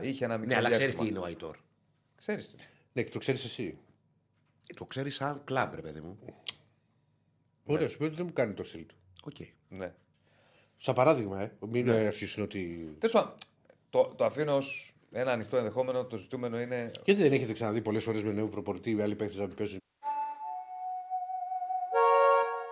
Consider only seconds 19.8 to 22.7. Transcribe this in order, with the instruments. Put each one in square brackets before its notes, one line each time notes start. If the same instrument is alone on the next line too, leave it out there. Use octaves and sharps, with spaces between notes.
[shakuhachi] A5
F#5
[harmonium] A#4 C#5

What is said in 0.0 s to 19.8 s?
Είχε ένα μικρό Ναι, αλλά ξέρεις διάστημα. τι είναι ο Αϊτόρ. Ξέρεις τι. Ναι, και το ξέρεις εσύ. Ε, Το ξέρεις σαν κλαμπ, ρε παιδί μου. Μπορεί να σου πει ότι δεν μου κάνει το στυλ του. Οκ. Ναι. Σαν παράδειγμα, ε. Μην ναι. αρχίσουν ότι. Τέλος πάντων, το, το αφήνω ως ένα ανοιχτό ενδεχόμενο. Το ζητούμενο είναι. Γιατί δεν έχετε ξαναδεί πολλές φορές με νέο προπορητή οι άλλοι παίχτες να μην παίζουν